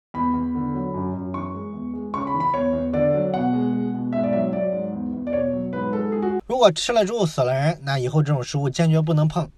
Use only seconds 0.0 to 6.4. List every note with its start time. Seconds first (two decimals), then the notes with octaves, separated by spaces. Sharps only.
0.14 E2 B5
0.34 E2
0.55 D3
0.74 F#3
0.94 F#2
1.14 F#2
1.34 E3 C#6
1.54 G#3
1.74 E2
1.94 G#3
2.13 C#3 C#6
2.27 B5
2.34 E3
2.40 B5
2.53 E2 C#5
2.73 E2
2.93 D3 D5
3.14 F#3
3.33 B2 F#5
3.53 G#3
3.73 G#3
3.94 B2
4.13 G#2 E5
4.24 D5
4.33 F#3 E5
4.53 F#3 D5
4.73 G#2
4.93 E2
5.13 E2
5.27 D5
5.33 B2 C#5
5.53 F#3
5.73 G#2 B4
5.92 G#3 A4
6.12 G#3 G#4
6.22 F#4